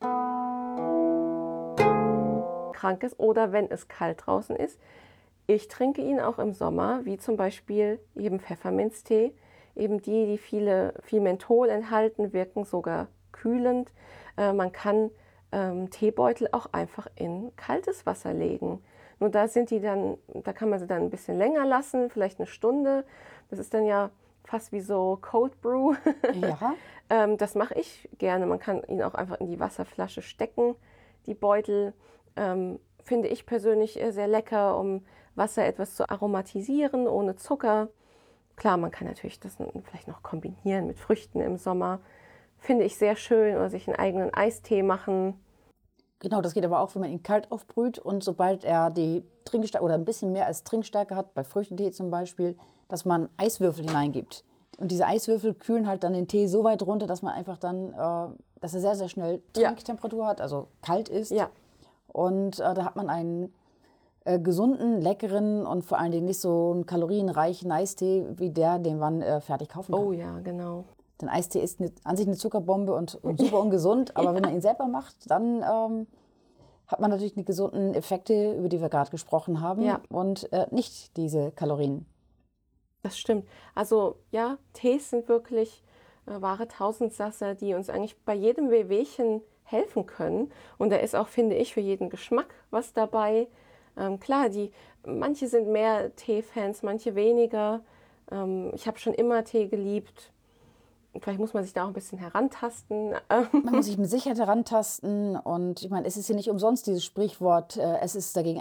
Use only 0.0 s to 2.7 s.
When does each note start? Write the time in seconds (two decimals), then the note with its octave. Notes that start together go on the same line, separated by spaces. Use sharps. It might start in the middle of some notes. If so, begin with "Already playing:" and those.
0.01 B3 A4
0.77 E3
1.77 D2 F3 G#4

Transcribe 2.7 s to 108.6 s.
krank ist oder wenn es kalt draußen ist. Ich trinke ihn auch im Sommer, wie zum Beispiel eben Pfefferminztee. Eben die, die viele, viel Menthol enthalten, wirken sogar kühlend. Äh, man kann ähm, Teebeutel auch einfach in kaltes Wasser legen. Nur da sind die dann, da kann man sie dann ein bisschen länger lassen, vielleicht eine Stunde. Das ist dann ja fast wie so Cold Brew. Ja. ähm, das mache ich gerne. Man kann ihn auch einfach in die Wasserflasche stecken, die Beutel. Ähm, finde ich persönlich sehr lecker, um Wasser etwas zu aromatisieren, ohne Zucker. Klar, man kann natürlich das vielleicht noch kombinieren mit Früchten im Sommer. Finde ich sehr schön. Oder sich einen eigenen Eistee machen. Genau, das geht aber auch, wenn man ihn kalt aufbrüht und sobald er die Trinkstärke oder ein bisschen mehr als Trinkstärke hat, bei Früchtentee zum Beispiel, dass man Eiswürfel hineingibt. Und diese Eiswürfel kühlen halt dann den Tee so weit runter, dass man einfach dann, äh, dass er sehr, sehr schnell Trinktemperatur ja. hat, also kalt ist. Ja. Und äh, da hat man einen äh, gesunden, leckeren und vor allen Dingen nicht so einen kalorienreichen Eistee wie der, den man äh, fertig kaufen kann. Oh ja, genau. Denn Eistee ist eine, an sich eine Zuckerbombe und, und super ungesund, aber ja. wenn man ihn selber macht, dann ähm, hat man natürlich die gesunden Effekte, über die wir gerade gesprochen haben ja. und äh, nicht diese Kalorien. Das stimmt. Also ja, Tees sind wirklich äh, wahre Tausendsasser, die uns eigentlich bei jedem Wehwehchen helfen können. Und da ist auch, finde ich, für jeden Geschmack was dabei. Ähm, klar, die, manche sind mehr Tee-Fans, manche weniger. Ähm, ich habe schon immer Tee geliebt vielleicht muss man sich da auch ein bisschen herantasten. Man muss sich mit Sicherheit herantasten und ich meine, es ist ja nicht umsonst dieses Sprichwort, äh, es ist dagegen